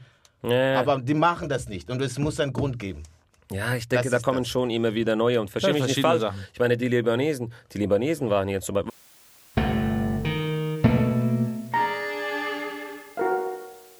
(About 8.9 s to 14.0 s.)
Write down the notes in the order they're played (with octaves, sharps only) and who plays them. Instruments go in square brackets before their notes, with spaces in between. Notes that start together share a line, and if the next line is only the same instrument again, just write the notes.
[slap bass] G1 C3 A3
D#3
B2 A3 A#3
[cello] D4 G#4 [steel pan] A#5
[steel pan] F#4 A#4 F5